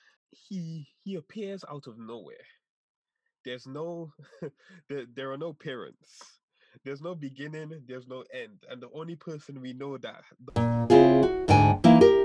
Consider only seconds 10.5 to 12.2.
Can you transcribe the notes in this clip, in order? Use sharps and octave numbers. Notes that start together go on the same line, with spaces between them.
A#2
C#3 C4 E4 F4 G#4
F#4
D2 G#2 D3 G5 G#5
E3 A#3 D#4 E4
G4 A#4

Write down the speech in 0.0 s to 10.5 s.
He he appears out of nowhere. There's no there, there are no parents there's no beginning, there's no end, and the only person we know that